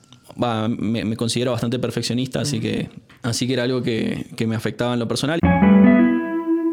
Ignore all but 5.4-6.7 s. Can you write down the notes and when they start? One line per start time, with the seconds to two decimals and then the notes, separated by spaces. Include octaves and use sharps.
5.43 F2 C#4 G#5
5.62 G3 A3 B4
5.84 B3 E5
5.99 E4